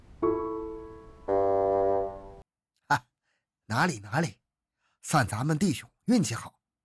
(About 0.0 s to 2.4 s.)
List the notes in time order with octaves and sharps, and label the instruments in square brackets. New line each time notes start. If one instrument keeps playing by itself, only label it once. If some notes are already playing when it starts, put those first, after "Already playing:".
[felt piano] E4 A4 C#6
[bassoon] G2